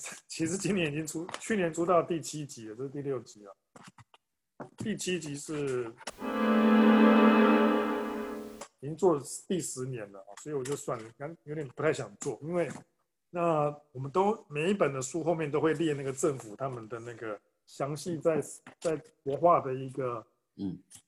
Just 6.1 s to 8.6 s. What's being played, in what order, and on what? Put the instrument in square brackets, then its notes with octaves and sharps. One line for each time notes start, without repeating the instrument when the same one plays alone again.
[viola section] A3 A#3 C4 D4 G#4 B4